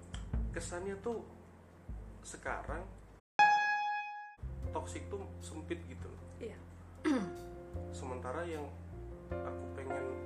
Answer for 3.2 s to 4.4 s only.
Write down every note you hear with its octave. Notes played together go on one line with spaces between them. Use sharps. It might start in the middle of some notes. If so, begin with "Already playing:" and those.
G#5